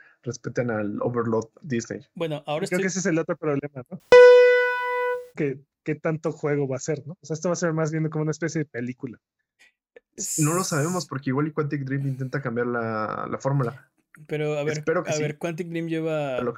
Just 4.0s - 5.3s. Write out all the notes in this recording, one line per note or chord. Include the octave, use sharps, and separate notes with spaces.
B4